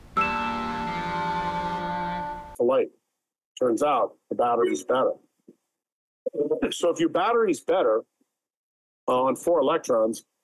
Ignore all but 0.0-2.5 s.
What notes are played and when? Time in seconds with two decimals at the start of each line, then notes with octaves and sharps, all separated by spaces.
0.17 E2 A#2 G3 D4 E6 E7
0.87 F3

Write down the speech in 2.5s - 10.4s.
to light. Turns out the battery is better. So if your battery is better on four electrons,